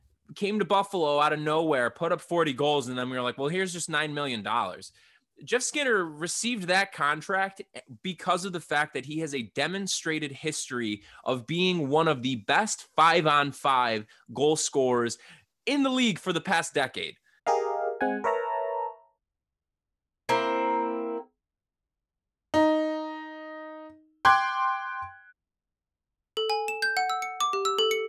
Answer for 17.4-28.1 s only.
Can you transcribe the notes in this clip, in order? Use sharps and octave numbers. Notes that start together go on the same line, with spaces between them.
G4 G#4 A#4 D#5 F5
G#3 C4 F#5 G#5
A#4 B4 C#5 E5 A5 A#5
A#3 C4 E4 A#4
D#4
G5 C6 D6 F#6 G#6
A4
G#5
E7
G6
F#5
E6
C#7
D6
G4
E6
A4
C#7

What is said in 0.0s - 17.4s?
came to Buffalo out of nowhere, put up 40 goals, and then we were like, well, here's just $9 million. Jeff Skinner received that contract because of the fact that he has a demonstrated history of being one of the best five on five goal scorers in the league for the past decade.